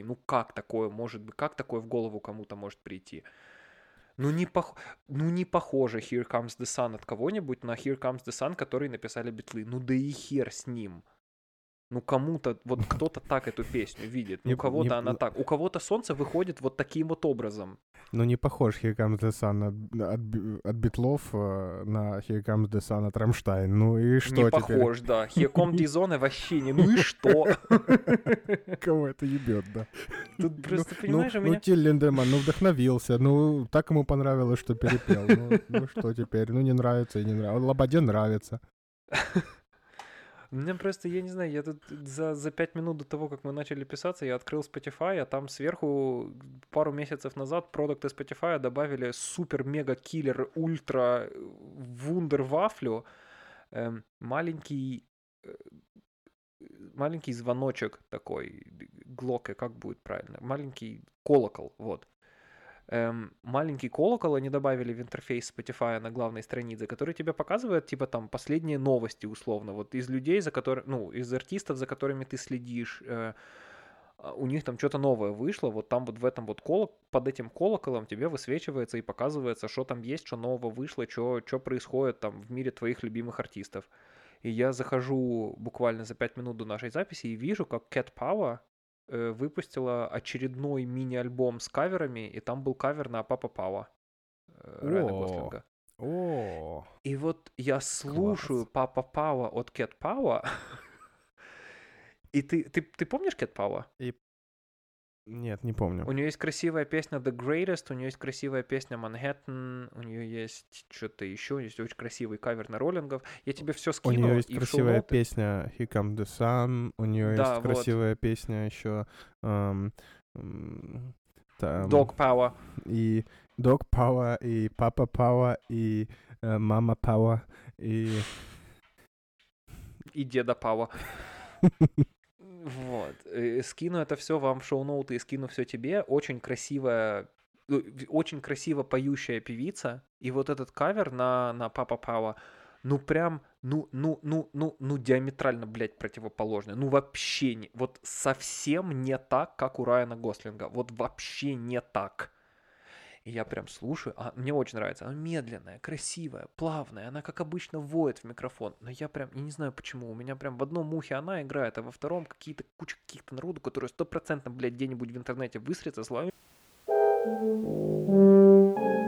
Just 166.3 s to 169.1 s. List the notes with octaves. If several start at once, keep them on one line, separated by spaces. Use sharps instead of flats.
G#4 A#4 B4 C#5 E5 G5
A3
G#1
G3
C#3 A3 C5 G#5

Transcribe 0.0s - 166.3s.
Ну, как такое может быть? Как такое в голову кому-то может прийти? Ну не, пох... ну, не похоже Here Comes the Sun от кого-нибудь на Here Comes the Sun, который написали битлы. Ну, да и хер с ним. Ну, кому-то, вот кто-то так эту песню видит. Ну, у кого-то не- она так. У кого-то солнце выходит вот таким вот образом. Ну, не похож Here Comes the Sun от, от, от Битлов э, на Here Comes the Sun от Рамштайн. Ну и что не теперь? похож, да. Here come the zone вообще не. Ну и что? Кого это ебет, да? Тут просто, Ну, понимаешь, у ну, меня... Ну, Тиль Линдеман, ну, вдохновился. Ну, так ему понравилось, что перепел. Ну, ну, что теперь? Ну, не нравится и не нравится. Лободе нравится. У меня просто, я не знаю, я тут за, за пять минут до того, как мы начали писаться, я открыл Spotify, а там сверху пару месяцев назад продукты Spotify добавили супер-мега-киллер ультра вундер вафлю, эм, маленький э, маленький звоночек такой, глоке, как будет правильно, маленький колокол, вот. Эм, маленький колокол они добавили в интерфейс Spotify на главной странице, который тебе показывает, типа, там, последние новости, условно, вот из людей, за которыми, ну, из артистов, за которыми ты следишь, э, а у них там что-то новое вышло, вот там вот в этом вот колок, под этим колоколом тебе высвечивается и показывается, что там есть, что нового вышло, что, что происходит там в мире твоих любимых артистов. И я захожу буквально за 5 минут до нашей записи и вижу, как Cat Power выпустила очередной мини-альбом с каверами, и там был кавер на Папа Пава э, Райана. Гослинга. О, И вот я слушаю Папа Пава от Cat Power, и ты, ты, ты помнишь Cat Power? Нет, не помню. У нее есть красивая песня The Greatest, у нее есть красивая песня Manhattan, у нее есть что-то еще, есть очень красивый кавер на роллингов. Я тебе все У скинул. нее есть красивая шоу-ноуты- песня Here Come the Sun, у нее Да, есть вот. красивая песня еще эм, там, Dog Power. и Dog Power, и Papa Power, и э, Mama Power, и и деда Пава. Вот. Э, Скину это все вам в шоу-ноуты и скину все тебе. Очень красивая, э, очень красиво поющая певица. И вот этот кавер на, на Папа Пава, ну прям, ну, ну, ну, ну, ну, диаметрально, блядь, противоположный. Ну вообще не, вот совсем не так, как у Райана Гослинга. Вот вообще не так. И я прям слушаю, а мне очень нравится. Она медленная, красивая, плавная, она как обычно воет в микрофон. Но я прям, я не знаю почему, у меня прям в одном ухе она играет, а во втором какие-то куча каких-то народу, которые стопроцентно, блядь, где-нибудь в интернете высрется, слава,